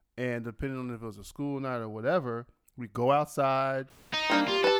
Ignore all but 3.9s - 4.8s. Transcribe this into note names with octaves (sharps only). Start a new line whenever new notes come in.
D#4
G3 A#3 C4 D4
F4 G4
A4 B4 A5